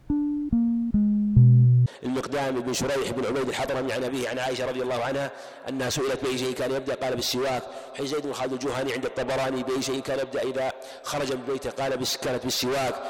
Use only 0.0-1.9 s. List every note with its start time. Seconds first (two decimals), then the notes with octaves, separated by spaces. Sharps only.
0.10 D4
0.52 A#3
0.94 G#3
1.36 B2